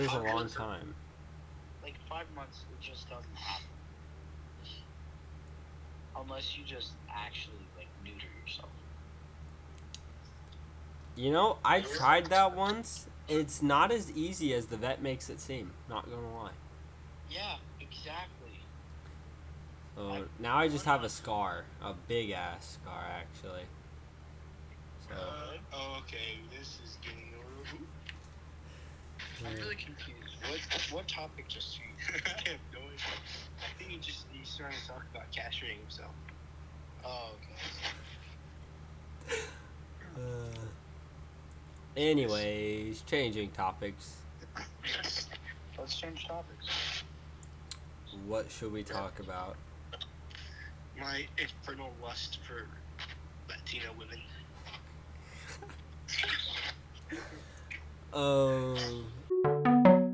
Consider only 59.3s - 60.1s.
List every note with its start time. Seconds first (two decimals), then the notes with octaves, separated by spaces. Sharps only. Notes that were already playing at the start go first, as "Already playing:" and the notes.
Already playing: F#4
59.44 D3
59.65 B3
59.85 F#3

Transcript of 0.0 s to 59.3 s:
is a long time. Like five months, it just doesn't happen. Unless you just actually like neuter yourself. You know, I tried that once. It's not as easy as the vet makes it seem. Not gonna lie. Yeah, exactly. So now I just have a scar, a big ass scar actually. So Uh, oh, okay, this is getting a little. I'm really confused. What what topic just changed? I have no idea. I think he just he's starting to talk about castrating himself. Oh, okay. Uh, anyways, changing topics. Let's change topics. What should we talk about? My infernal lust for Latino women. Um.